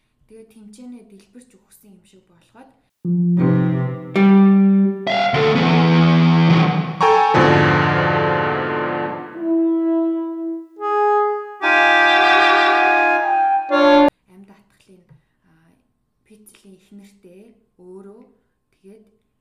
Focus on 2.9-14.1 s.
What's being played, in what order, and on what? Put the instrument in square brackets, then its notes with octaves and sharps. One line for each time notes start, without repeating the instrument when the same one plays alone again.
[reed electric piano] F3
[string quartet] C3 [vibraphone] D#4 G4 B4
[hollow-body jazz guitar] G3
[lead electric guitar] E5 F5
D2 A4
E3 B3
D#3 F#3
[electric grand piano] A4 G5 G#5 A#5 C#6
F2 G#2 B2 D3 F3
[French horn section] E4
[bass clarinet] G#4
[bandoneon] D#4 F4 G#5 [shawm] G4
[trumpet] F#5
G5
[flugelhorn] D4 [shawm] F4 [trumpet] C#5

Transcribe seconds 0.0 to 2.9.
Тэгээд тэмцээнэ дэлбэрч өгсөн юм шиг болоход